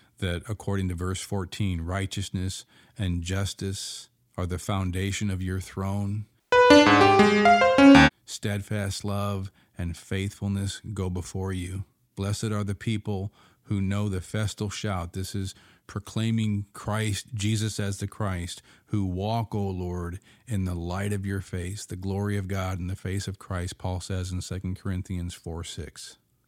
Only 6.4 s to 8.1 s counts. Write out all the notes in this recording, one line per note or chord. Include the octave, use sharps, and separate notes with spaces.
B4
D4
G#2
G4
G#3
F5
C5
C#4
D#2